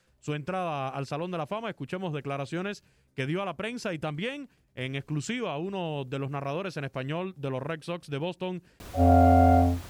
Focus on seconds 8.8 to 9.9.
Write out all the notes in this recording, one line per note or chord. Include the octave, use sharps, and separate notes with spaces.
F2 C#5 F5 F#5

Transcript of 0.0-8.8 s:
su entrada al Salón de la Fama. Escuchemos declaraciones que dio a la prensa y también en exclusiva a uno de los narradores en español de los Red Sox de Boston,